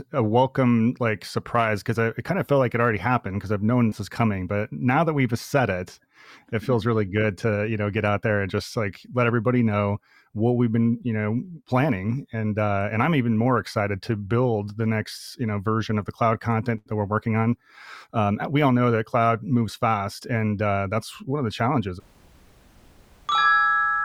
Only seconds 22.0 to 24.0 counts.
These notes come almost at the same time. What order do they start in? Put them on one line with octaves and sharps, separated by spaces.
D6 E6 G#5 G#6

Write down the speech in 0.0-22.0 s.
a welcome like surprise because I it kind of felt like it already happened because I've known this was coming. But now that we've said it, it feels really good to you know get out there and just like let everybody know what we've been you know planning and uh, and i'm even more excited to build the next you know version of the cloud content that we're working on. Um, we all know that cloud moves fast and uh, that's one of the challenges